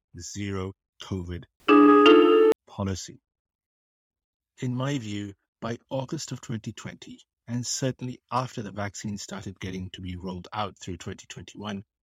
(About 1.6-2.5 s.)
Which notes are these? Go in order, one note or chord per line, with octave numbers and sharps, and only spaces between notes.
D4 E4 G#4
G#4
D#4 F4 A4
A4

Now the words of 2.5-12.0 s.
policy. In my view, by August of 2020, and certainly after the vaccine started getting to be rolled out through 2021,